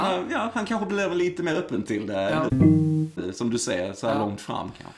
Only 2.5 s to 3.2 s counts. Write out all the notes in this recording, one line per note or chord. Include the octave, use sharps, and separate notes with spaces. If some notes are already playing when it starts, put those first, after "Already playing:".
C3
G2 D#3 F3 D#4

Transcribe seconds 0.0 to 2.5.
menar, ja, han kanske blir väl lite mer öppen till det Ja.